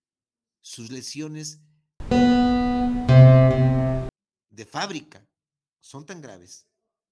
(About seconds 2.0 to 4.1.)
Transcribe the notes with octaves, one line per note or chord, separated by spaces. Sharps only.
B3
C3
C3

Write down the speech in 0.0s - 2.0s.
sus lesiones